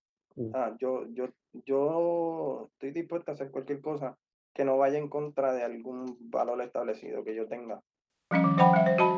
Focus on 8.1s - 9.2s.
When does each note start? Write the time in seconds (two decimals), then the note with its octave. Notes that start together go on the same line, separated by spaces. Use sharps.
8.31 F3 G3 C#4 D#5
8.44 D#3
8.57 F3 C5 D#5 F#5 G5 B5
8.73 G3 E5
8.86 C5
8.98 F#4 D#5 A5 B5